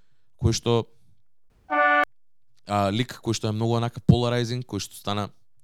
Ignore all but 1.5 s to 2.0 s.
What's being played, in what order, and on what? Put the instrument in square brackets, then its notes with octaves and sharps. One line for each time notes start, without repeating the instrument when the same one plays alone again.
[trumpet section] D4 [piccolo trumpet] F#5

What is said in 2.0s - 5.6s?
а, лик кој што е многу онака polarizing, кој што стана